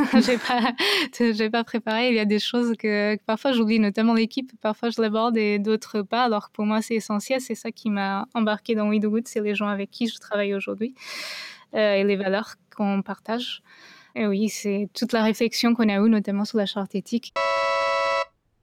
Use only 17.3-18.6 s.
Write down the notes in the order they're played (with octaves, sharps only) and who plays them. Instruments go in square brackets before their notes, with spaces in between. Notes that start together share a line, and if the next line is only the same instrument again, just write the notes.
[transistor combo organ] C#5 E5 B5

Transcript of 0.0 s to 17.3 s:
j'ai pas, j'ai pas préparé. Il y a des choses que, parfois j'oublie, notamment l'équipe. Parfois je l'aborde et d'autres pas. Alors que pour moi c'est essentiel. C'est ça qui m'a embarqué dans We C'est les gens avec qui je travaille aujourd'hui euh, et les valeurs qu'on partage. Et oui, c'est toute la réflexion qu'on a eue, notamment sur la charte éthique.